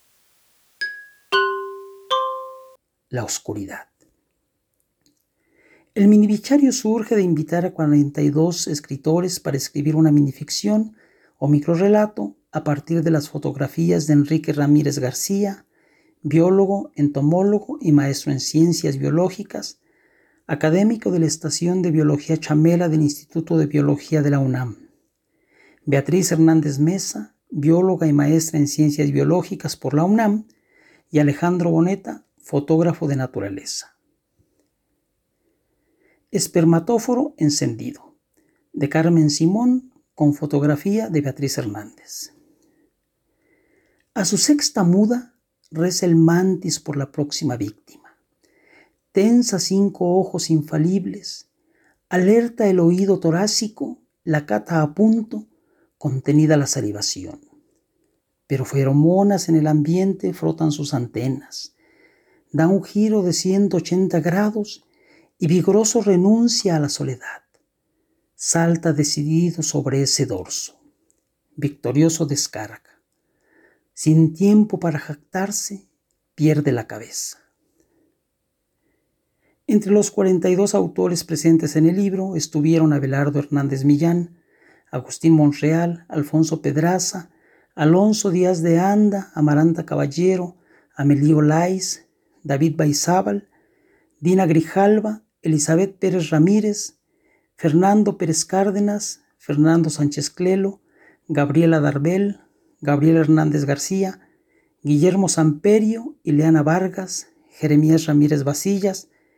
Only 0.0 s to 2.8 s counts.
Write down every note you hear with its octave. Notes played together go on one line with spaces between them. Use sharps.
G#6
G4 C6 F#6 F#7
C5 C6 D6